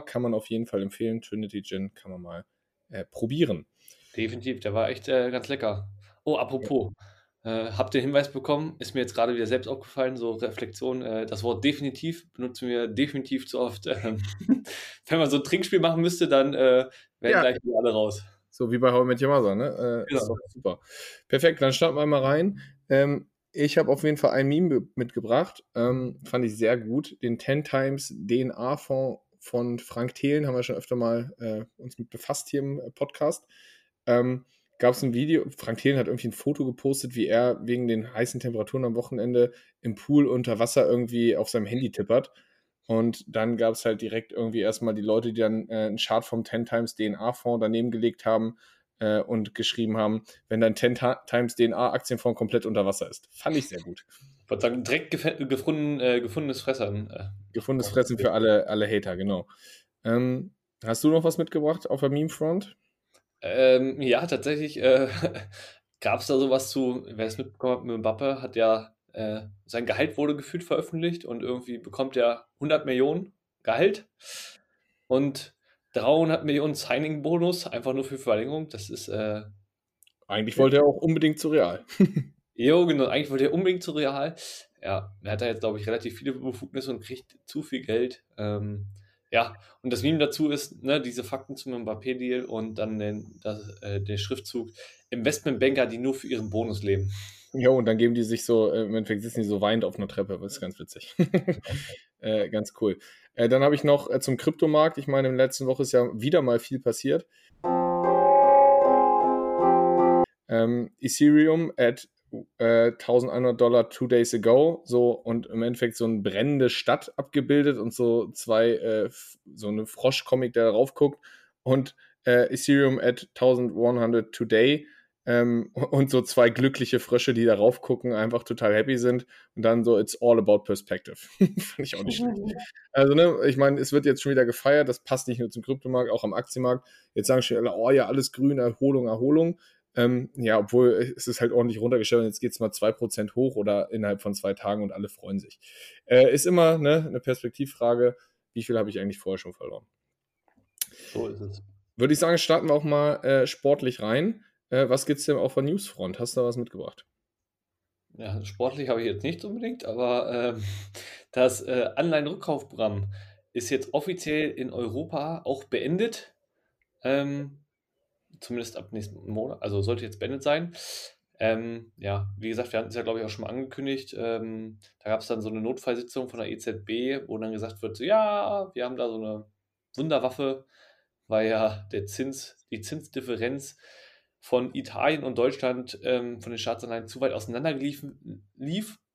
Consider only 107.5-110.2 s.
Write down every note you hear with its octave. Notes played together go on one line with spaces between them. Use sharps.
F3 C4 F4
G#3 C#4 G4 C5
G#3 C#4 G4 C5
G#3 C4 F4 C5
G#3 C4 F4 C5
F3 C4 G4
F3 C4 G4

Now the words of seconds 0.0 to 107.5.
Kann man auf jeden Fall empfehlen. Trinity Gin kann man mal äh, probieren. Definitiv, der war echt äh, ganz lecker. Oh, apropos. Ja. Äh, hab den Hinweis bekommen, ist mir jetzt gerade wieder selbst aufgefallen, so Reflexion, äh, das Wort definitiv benutzen wir definitiv zu oft. Ähm, wenn man so ein Trinkspiel machen müsste, dann äh, werden ja. gleich wieder alle raus. So wie bei How I Met Your Mother, ne? Äh, genau. Ist doch super. Perfekt, dann starten wir mal rein. Ähm, ich habe auf jeden Fall ein Meme mitgebracht, ähm, fand ich sehr gut. Den 10 Times DNA-Fonds von Frank Thelen haben wir schon öfter mal äh, uns mit befasst hier im Podcast. Ähm, gab es ein Video, Frank Thelen hat irgendwie ein Foto gepostet, wie er wegen den heißen Temperaturen am Wochenende im Pool unter Wasser irgendwie auf seinem Handy tippert. Und dann gab es halt direkt irgendwie erstmal die Leute, die dann äh, einen Chart vom 10 Times DNA-Fonds daneben gelegt haben äh, und geschrieben haben, wenn dein 10 Times DNA-Aktienfonds komplett unter Wasser ist. Fand ich sehr gut. Ich würde sagen, direkt gefunden, äh, gefundenes Fressen. Äh, gefundenes Fressen für alle, alle Hater, genau. Ähm, hast du noch was mitgebracht auf der Meme-Front? Ähm, ja, tatsächlich äh, gab es da sowas zu, wer es mitbekommen hat, mit Mbappe hat ja, äh, sein Gehalt wurde gefühlt veröffentlicht und irgendwie bekommt er 100 Millionen Gehalt und 300 Millionen Signing-Bonus, einfach nur für Verlängerung. Das ist. Äh, eigentlich wollte er auch unbedingt zu Real. jo, genau, eigentlich wollte er unbedingt zu Real. Ja, er hat da jetzt, glaube ich, relativ viele Befugnisse und kriegt zu viel Geld. Ähm, ja, und das Meme dazu ist, ne, diese Fakten zum Mbappé-Deal und dann den, das, äh, der Schriftzug Investmentbanker, die nur für ihren Bonus leben. Ja, und dann geben die sich so, äh, im Endeffekt sitzen die so weinend auf einer Treppe, das ist ganz witzig. äh, ganz cool. Äh, dann habe ich noch äh, zum Kryptomarkt, ich meine, in der letzten Woche ist ja wieder mal viel passiert.